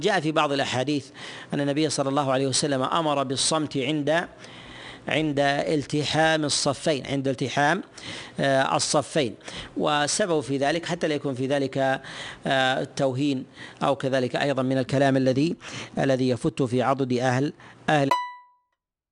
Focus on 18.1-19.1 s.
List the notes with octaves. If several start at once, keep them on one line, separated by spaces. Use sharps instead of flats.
B5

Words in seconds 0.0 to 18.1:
جاء في بعض الأحاديث أن النبي صلى الله عليه وسلم أمر بالصمت عند عند التحام الصفين عند التحام آه، الصفين. والسبب في ذلك حتى لا يكون في ذلك آه، توهين أو كذلك أيضا من الكلام الذي الذي يفت في عضد أهل أهل